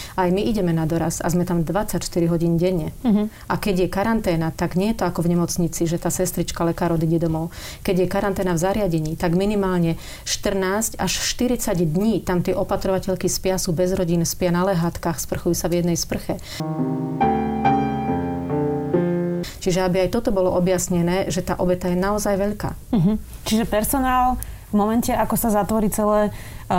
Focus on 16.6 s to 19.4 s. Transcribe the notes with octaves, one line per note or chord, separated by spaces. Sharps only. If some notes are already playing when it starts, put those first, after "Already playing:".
Already playing: D#3 E3
C3
D2 G5
C#3 G5
F2
D3
F3